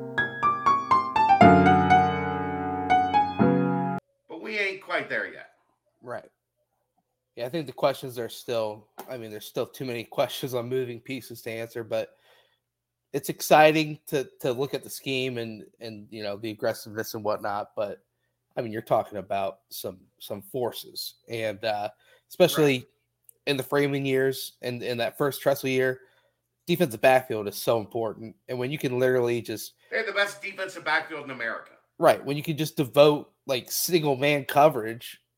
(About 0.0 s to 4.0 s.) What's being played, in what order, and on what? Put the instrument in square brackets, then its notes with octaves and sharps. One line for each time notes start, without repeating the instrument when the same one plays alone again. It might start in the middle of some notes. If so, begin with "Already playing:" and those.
Already playing: [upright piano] C3 A#3
G#6
D6
C#6
C6
A5
G5
F#2 D3 F#3 F5
F#5
F#5
F#5
G#5
C#3 F#3 B3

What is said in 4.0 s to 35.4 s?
but we ain't quite there yet. Right. Yeah, I think the questions are still, I mean, there's still too many questions on moving pieces to answer, but it's exciting to to look at the scheme and and you know the aggressiveness and whatnot. But I mean, you're talking about some some forces, and uh, especially right. in the Freeman years and in that first Tressel year, defensive backfield is so important. And when you can literally just they're the best defensive backfield in America. Right. When you can just devote like single man coverage